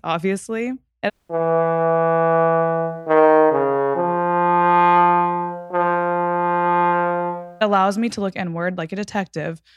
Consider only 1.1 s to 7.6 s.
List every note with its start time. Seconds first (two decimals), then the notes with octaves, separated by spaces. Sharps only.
1.31 E3
3.08 D#3
3.52 C#3
3.96 F3
5.73 F3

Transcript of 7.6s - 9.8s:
allows me to look inward like a detective